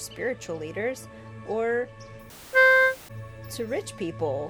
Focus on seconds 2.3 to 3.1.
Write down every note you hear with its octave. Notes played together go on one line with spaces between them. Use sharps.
C5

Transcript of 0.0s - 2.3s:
spiritual leaders, or